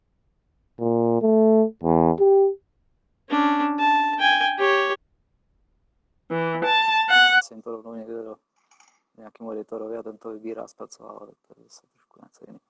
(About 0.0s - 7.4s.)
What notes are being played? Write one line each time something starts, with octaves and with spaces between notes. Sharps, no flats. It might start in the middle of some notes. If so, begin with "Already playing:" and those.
A#2
A3
E2
G4
C#4 D4
A5
G5 G#5
G4 C#5
E3
A5
F#5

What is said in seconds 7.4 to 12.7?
se jim to rovnou někde do nějakému editorovi a ten to vybírá zpracovává, tak to je zase trošku něco jiného.